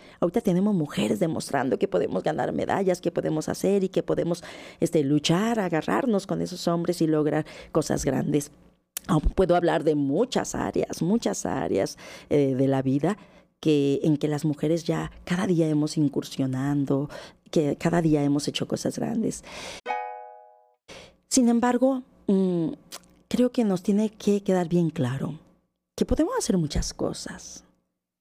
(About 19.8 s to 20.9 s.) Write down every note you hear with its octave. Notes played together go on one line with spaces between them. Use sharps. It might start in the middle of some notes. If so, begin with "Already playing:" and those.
B4 D#5 F#5 G#5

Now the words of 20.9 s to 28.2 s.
Sin embargo, mm, creo que nos tiene que quedar bien claro que podemos hacer muchas cosas,